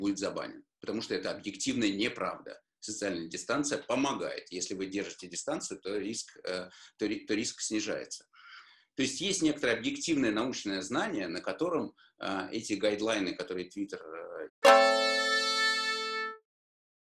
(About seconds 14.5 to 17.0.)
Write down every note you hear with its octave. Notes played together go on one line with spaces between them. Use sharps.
A3 C4 A4 C#5